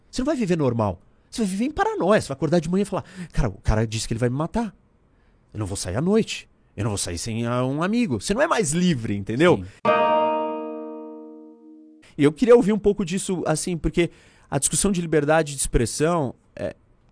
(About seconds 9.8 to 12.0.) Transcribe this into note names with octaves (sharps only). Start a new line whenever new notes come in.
A#3 D#4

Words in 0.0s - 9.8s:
Você não vai viver normal. Você vai viver em paranoia. Você vai acordar de manhã e falar: Cara, o cara disse que ele vai me matar. Eu não vou sair à noite. Eu não vou sair sem um amigo. Você não é mais livre, entendeu? Sim.